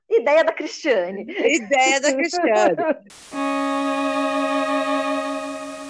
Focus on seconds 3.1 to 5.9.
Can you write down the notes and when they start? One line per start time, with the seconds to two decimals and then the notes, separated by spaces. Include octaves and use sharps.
3.34 C#4 D#5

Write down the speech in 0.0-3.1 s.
ideia da Cristiane. Ideia da Cristiane.